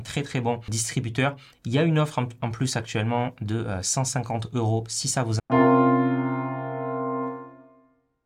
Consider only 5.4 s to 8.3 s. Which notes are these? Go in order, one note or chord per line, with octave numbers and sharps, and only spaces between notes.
C3 C#4 F4 A#4